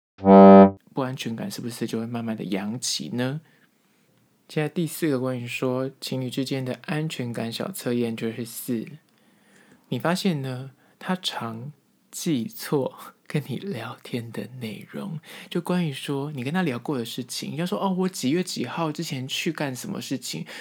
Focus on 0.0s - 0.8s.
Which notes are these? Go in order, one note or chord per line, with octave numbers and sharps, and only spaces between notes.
G2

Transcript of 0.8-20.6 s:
不安全感是不是就会慢慢的扬起呢？接下来第四个关于说情侣之间的安全感小测验就是四，你发现呢，他常记错。跟你聊天的内容，就关于说你跟他聊过的事情，要说哦，我几月几号之前去干什么事情，